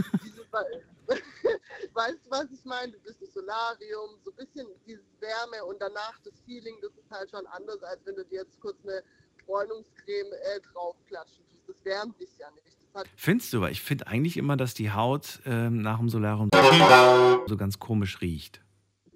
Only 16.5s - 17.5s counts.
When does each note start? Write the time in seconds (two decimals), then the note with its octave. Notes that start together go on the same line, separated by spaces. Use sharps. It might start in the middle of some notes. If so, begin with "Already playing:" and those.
16.53 F2
16.62 C3
16.71 E3
16.80 F#2
16.89 B2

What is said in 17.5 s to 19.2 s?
so ganz komisch riecht.